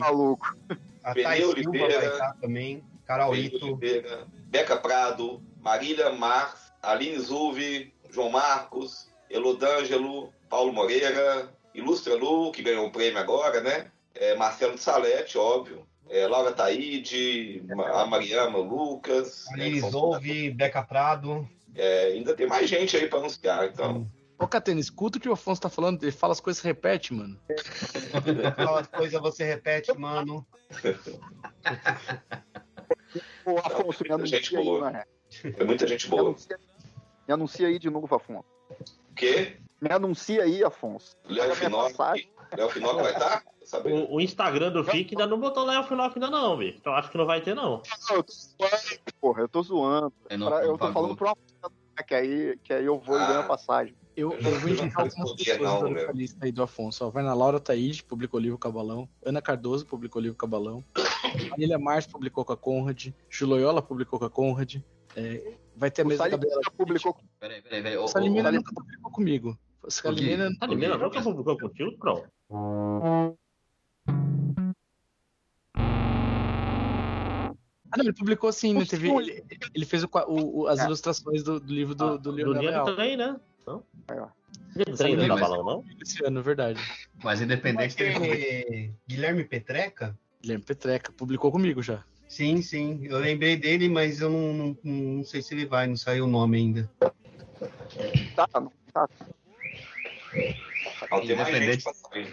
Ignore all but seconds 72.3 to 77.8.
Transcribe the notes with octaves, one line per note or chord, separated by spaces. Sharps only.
G#2
E3
C#3 E3 F#3
F#3
F#1 A#2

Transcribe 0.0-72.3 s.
maluco. A Silva Oliveira. vai estar também. Carol Felipe Ito. Oliveira, Beca Prado, Marília Marx, Aline Zuvi, João Marcos, Elodângelo, Paulo Moreira, Ilustra Lu, que ganhou um prêmio agora, né? É, Marcelo de Salete, óbvio. É, Laura Taide, a Mariama Lucas. né, que Aline são- Zouve, Beca Prado. É, ainda tem mais gente aí para anunciar, então. Ô, Catena, escuta o que o Afonso tá falando. Ele fala as coisas repete, mano. Aquelas coisas você repete, mano. O Afonso me muita gente anuncia aí, boa. mano. É muita gente Me boa. anuncia, Me anuncia aí de novo, Afonso. O quê? Me anuncia aí, Afonso. Léo passagem. Léo Finocchi vai estar? Sabendo. O, o Instagram do FIC ainda não botou Léo Finock ainda não, vi. Então acho que não vai ter, não. Não, eu tô zoando, porra, eu tô zoando. Eu, não, Pra- eu tô falando pro Afonso, né, que aí, que aí eu vou e Ah. ganho a passagem. Eu, eu vou indicar algumas pessoas da lista aí do Afonso. Ó, vai na Laura Taíde, publicou o livro Cabalão. Ana Cardoso publicou o livro Cabalão. Marília Mars publicou com a Conrad. Juloyola publicou com a Conrad. É, vai ter a O mesma Gabriela. publicou Peraí, peraí, peraí. Ô, nunca publicou comigo. Salimena. Ah, Limeira Gui, nunca publicou contigo, Pro?